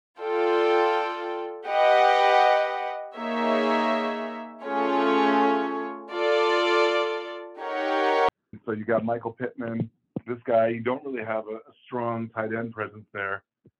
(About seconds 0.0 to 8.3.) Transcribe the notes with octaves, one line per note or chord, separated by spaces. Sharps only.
F4 A4 D5 G5
G4 B4 D#5 F#5
A#3 D#4 G#4 C#5 E5
A3 C#4 F4 G#4 C#5
F4 A4 D5
D#4 G4 A#4 C#5 F#5